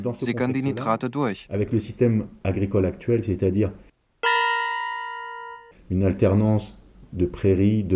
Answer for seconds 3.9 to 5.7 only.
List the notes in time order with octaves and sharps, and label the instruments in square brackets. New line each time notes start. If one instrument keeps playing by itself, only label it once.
[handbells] A#4 A#5 B5 A6 A#6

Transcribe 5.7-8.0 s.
une alternance